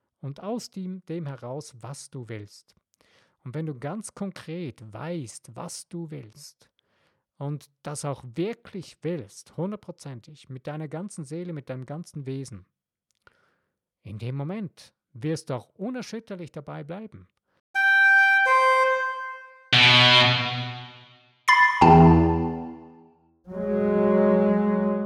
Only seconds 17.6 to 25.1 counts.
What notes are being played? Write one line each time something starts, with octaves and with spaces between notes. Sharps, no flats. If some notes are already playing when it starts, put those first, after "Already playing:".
G5
C5
B2
B5 A6 C7
E2 G5 A5
F#3 G#3